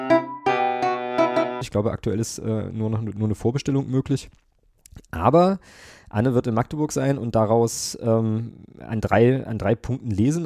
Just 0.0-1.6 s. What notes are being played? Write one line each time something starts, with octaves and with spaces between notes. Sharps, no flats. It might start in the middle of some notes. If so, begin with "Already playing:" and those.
Already playing: C3
E4
B2 G4
F#4
E4
E4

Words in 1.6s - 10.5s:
Ich glaube, aktuell ist äh, nur noch nur eine Vorbestellung möglich. Aber Anne wird in Magdeburg sein und daraus ähm, an, drei, an drei Punkten lesen.